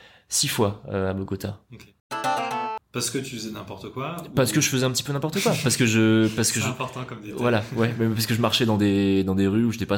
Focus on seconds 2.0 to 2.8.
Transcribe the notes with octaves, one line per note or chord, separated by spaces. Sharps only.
A3 D4 E4
C4 D4
A#2 A#3 C4
A3 B3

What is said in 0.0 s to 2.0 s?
six fois euh, à Bogota Ok.